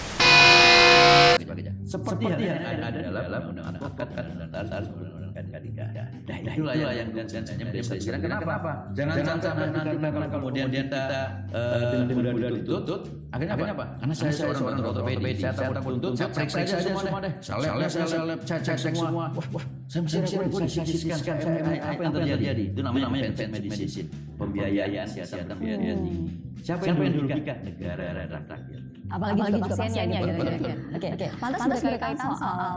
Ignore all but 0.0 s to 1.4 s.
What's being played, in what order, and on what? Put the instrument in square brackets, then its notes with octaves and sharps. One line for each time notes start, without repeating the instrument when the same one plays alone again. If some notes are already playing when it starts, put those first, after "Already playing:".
[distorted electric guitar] F4 B4